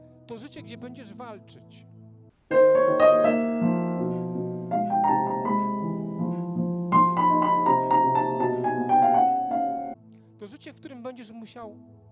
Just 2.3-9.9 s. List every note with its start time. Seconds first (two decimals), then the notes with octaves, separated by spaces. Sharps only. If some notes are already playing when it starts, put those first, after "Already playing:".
2.50 D#3 C5
2.75 C#5
2.87 D#3
3.00 D#5
3.24 A#3 E5
3.62 F3
3.98 B2
4.35 B2
4.71 G#3 F5
4.90 G5
5.04 A#5
5.08 C3 A5
5.27 A#5
5.45 G#3 B5
5.82 E3
6.19 F3
6.56 F3
6.92 F3 C6
7.17 B5
7.30 D#4
7.42 B5
7.66 C3 A#5
7.91 A#5
8.03 C3
8.15 A5
8.40 B2 A5
8.64 G#5
8.77 B3
8.89 G5
9.02 F5
9.14 C#4 F#5
9.50 C#4 F5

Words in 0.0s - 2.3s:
To życie, gdzie będziesz walczyć.